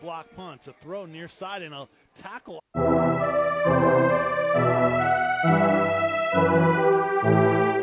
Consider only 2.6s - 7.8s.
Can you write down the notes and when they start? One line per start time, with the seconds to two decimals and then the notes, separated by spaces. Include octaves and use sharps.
2.74 E2 C3 E3 E5
3.19 D5
3.64 E2 C3 E3 C5
4.09 D5
4.53 E2 B2 E5
4.98 F#5
5.43 G2 E3 E5
6.32 F#2 E3 B4
6.77 G4
7.22 A2 E3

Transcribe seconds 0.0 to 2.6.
block punts, a throw near side, and a tackle